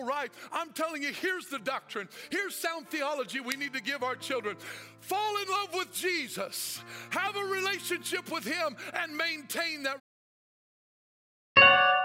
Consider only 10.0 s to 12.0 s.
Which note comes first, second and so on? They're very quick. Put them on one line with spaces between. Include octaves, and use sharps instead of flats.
C#5 F#5 D5